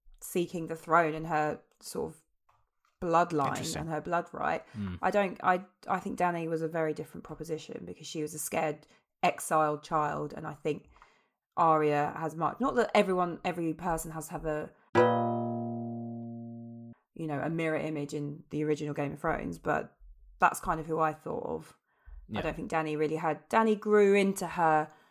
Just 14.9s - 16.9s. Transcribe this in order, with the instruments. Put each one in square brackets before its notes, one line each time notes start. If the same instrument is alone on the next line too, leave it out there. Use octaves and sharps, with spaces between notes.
[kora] A#2 [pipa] G4 B4 D#5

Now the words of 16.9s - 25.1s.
you know a mirror image in the original Game of Thrones but that's kind of who I thought of. I don't think Dany really had Dany grew into her